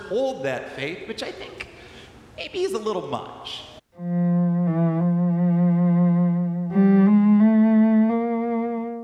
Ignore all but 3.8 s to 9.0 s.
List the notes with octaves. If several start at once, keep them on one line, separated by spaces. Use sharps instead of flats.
F3
E3
F3
G3
G#3
A3
A#3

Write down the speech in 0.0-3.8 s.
hold that faith, which I think maybe is a little much.